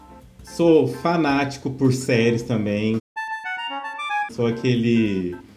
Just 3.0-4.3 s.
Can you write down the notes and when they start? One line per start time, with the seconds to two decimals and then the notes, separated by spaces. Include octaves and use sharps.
3.17 A5
3.31 A5
3.45 F#5
3.58 A#5
3.70 C#4
3.84 A5
3.98 D6
4.10 G#5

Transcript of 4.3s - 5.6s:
Sou aquele.